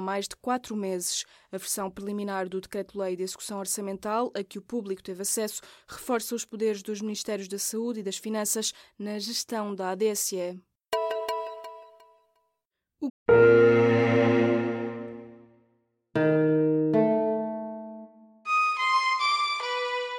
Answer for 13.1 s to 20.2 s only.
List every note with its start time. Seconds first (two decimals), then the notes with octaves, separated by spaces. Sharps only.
13.29 A#2 C4 A#4
16.15 D#3
16.93 A3
18.46 D#6
18.78 C6
19.20 D6
19.62 B4